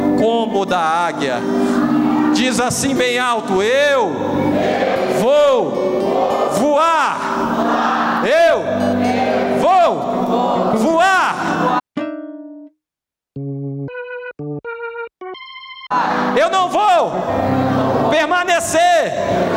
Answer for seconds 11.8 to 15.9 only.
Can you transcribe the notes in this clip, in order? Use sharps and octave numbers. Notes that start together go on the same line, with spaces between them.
D4 D#4 E5
C#3
B4
D3
A#4
F#4
C6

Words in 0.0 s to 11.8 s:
como da águia. Diz assim bem alto: Eu vou voar. Eu vou voar.